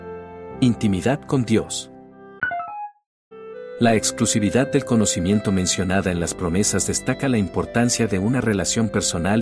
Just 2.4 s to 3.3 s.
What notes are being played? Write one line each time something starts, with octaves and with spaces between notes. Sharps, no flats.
F#6
F5
E6
G#5